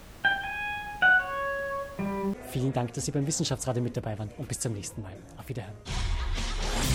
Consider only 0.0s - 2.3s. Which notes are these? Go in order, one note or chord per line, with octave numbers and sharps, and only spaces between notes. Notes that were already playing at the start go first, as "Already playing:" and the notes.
G5
G#5
F#5
C#5
G3